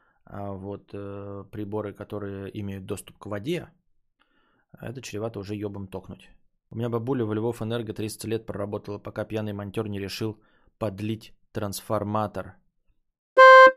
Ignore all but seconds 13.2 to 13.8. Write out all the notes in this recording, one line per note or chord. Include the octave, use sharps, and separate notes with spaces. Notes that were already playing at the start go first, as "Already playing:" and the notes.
C5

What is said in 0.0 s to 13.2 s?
А вот э, приборы, которые имеют доступ к воде, это чревато уже ебом токнуть. У меня бабуля в Львов Энерго 30 лет проработала, пока пьяный монтер не решил подлить трансформатор.